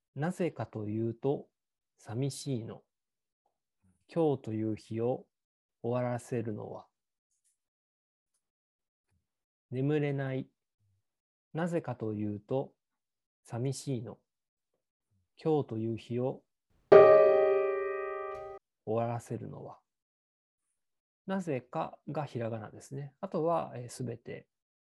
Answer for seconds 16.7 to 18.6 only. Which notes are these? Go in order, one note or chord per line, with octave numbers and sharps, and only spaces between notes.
G4 G#4 C#5 D#5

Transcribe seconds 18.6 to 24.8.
終わらせるのは。なぜかがひらがなですね。あとはすべ、て